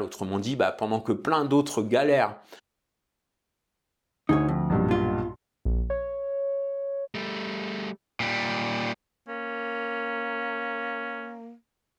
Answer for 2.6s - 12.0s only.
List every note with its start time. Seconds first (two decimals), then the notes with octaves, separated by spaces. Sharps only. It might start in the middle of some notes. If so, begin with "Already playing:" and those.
4.29 D2 D#4 G#4 C#5
4.48 F2
4.70 B1 G2 A#2
4.88 B2 F4
5.65 A#1
5.90 C#5
7.15 G3 A3
8.20 A#2 G3
9.28 A#3 C#4